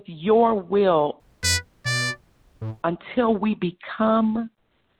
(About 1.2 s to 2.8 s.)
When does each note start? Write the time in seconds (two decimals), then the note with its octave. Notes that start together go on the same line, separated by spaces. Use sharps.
1.43 F2 B4
1.85 B2 D5
2.61 A2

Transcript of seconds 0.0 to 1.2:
your will